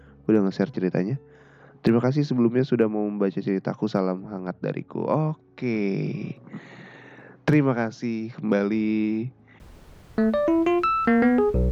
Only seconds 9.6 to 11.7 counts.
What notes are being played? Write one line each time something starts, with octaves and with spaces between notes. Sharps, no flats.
A3
D5
E4
F4
E6
A#3
B3
G#4
B1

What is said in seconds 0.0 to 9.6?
udah nge-share ceritanya. Terima kasih sebelumnya sudah mau membaca ceritaku. Salam hangat dariku. Oke. Terima kasih kembali